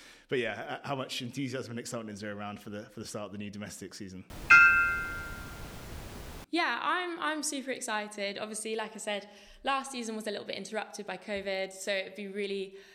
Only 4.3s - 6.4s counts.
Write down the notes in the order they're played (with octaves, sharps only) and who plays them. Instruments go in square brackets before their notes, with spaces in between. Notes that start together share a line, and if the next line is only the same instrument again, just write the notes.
[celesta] F6 G6 C7 D#7 E7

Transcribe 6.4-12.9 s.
Yeah, I'm I'm super excited. Obviously, like I said, last season was a little bit interrupted by COVID, so it'd be really